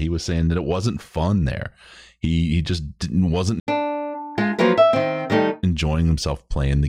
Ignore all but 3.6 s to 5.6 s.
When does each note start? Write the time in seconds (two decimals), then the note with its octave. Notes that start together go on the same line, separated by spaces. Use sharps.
3.68 D4
4.38 G#3 F4
4.59 F3 F#3 A#3 F4 A#4 B4
4.78 E5
4.93 D#3 C4
5.30 D#3 G3 A3 D#4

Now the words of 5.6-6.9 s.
enjoying himself playing the